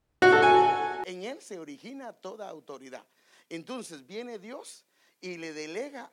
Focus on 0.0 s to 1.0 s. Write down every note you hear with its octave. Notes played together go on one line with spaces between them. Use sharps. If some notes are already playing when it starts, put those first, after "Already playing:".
F#4
A4
G#5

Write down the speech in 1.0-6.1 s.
en Él se origina toda autoridad. Entonces viene Dios y le delega